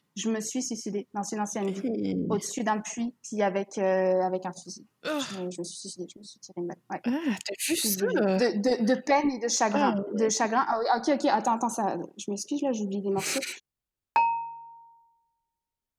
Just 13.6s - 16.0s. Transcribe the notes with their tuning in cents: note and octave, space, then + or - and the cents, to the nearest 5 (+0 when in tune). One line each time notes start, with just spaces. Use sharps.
A#5 -15